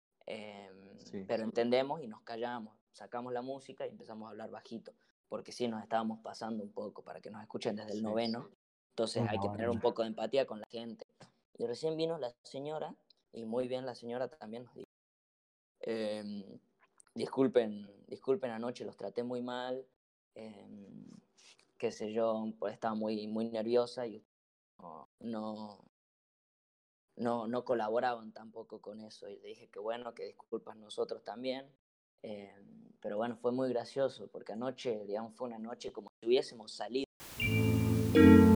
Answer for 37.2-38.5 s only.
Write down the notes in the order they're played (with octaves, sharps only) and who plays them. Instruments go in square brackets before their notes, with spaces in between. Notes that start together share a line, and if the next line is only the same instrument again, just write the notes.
[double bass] A1 F2 [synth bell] D7 F7
[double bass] F#2 A3 [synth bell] C4 D#4 A#4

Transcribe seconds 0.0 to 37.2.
eh, Sí. pero entendemos y nos callamos, sacamos la música y empezamos a hablar bajito. porque sí nos estábamos pasando un poco para que nos escuchen desde el Sí. noveno. Entonces hay que tener no. un poco de empatía con la gente. Y recién vino la señora, y muy bien la señora también nos dijo, em, disculpen, disculpen anoche, los traté muy mal, em, qué sé yo, pues estaba muy, muy nerviosa y no, no, no, colaboraban tampoco con eso. Y le dije que bueno, que disculpas nosotros también. em, pero bueno, fue muy gracioso, porque anoche, digamos, fue una noche como si hubiésemos salido,